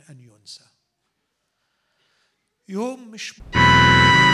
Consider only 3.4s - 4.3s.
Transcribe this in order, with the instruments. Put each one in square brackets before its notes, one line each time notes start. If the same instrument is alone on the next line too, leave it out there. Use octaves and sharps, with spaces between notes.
[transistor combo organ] E2 B2 F#3 A3 C4 [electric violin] B5
[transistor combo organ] C3 D#3 F#3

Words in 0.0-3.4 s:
أن ينسى. يوم مش